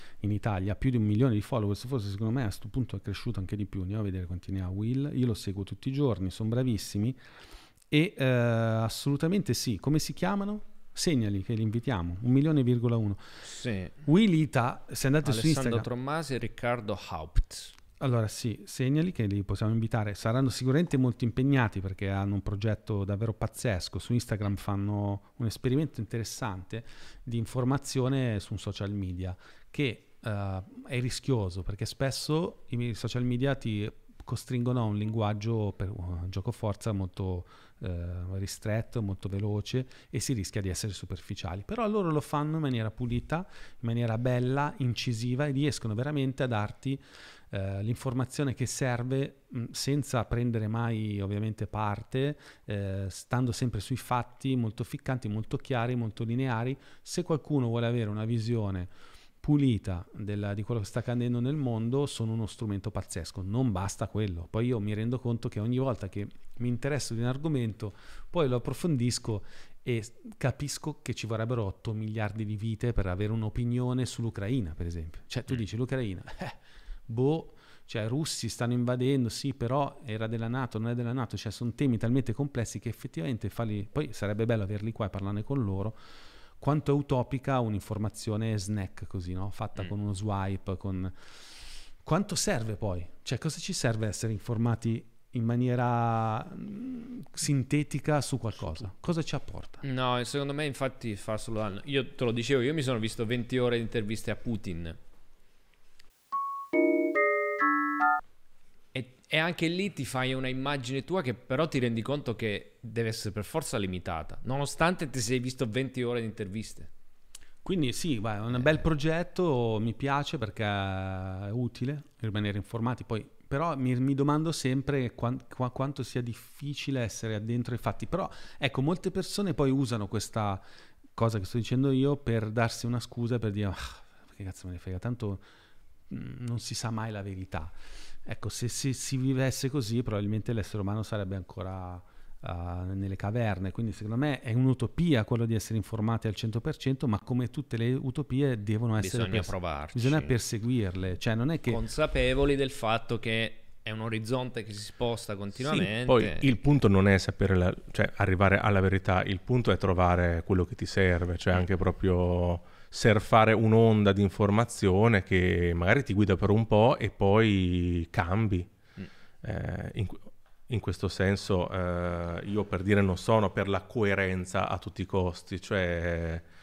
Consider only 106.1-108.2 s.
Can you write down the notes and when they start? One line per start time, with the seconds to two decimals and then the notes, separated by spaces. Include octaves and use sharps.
106.32 C#6
106.73 D4 E4 F4 A#4 D#5 C#7
107.15 G#4 D5 D#6 A#6 C7
107.59 D4 C#6 E6 G#6 A6 B6
108.00 F#5 A5 D#6 F6 A6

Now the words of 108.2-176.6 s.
E, anche lì ti fai una immagine tua che però ti rendi conto che deve essere per forza limitata, nonostante ti sei visto 20 ore di interviste. Quindi sì, è un bel progetto, mi piace perché è utile rimanere informati, poi però mi, mi domando sempre quan- qua- quanto sia difficile essere addentro ai fatti, però ecco, molte persone poi usano questa cosa che sto dicendo io per darsi una scusa per dire, "Ah, che cazzo me ne frega, tanto mm, non si sa mai la verità. Ecco, se si, si vivesse così probabilmente l'essere umano sarebbe ancora uh, nelle caverne, quindi secondo me è un'utopia quello di essere informati al 100%, ma come tutte le utopie devono essere Bisogna pers- provarci. bisogna perseguirle, cioè non è che Consapevoli del fatto che è un orizzonte che si sposta continuamente. Sì, poi il punto non è sapere, la- cioè arrivare alla verità, il punto è trovare quello che ti serve, cioè anche proprio surfare un'onda di informazione che magari ti guida per un po' e poi cambi. Mm. Eh, in, in questo senso eh, io per dire non sono per la coerenza a tutti i costi, cioè